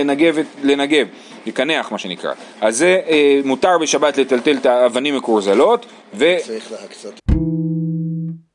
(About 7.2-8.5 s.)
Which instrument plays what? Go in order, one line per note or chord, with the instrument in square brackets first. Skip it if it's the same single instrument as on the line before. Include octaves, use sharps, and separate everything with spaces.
[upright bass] E3 D#4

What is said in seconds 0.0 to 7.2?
לנגב, לנגב, לקנח מה שנקרא. אז זה אה, מותר בשבת לטלטל את האבנים מקורזלות, ו... צריך להקצות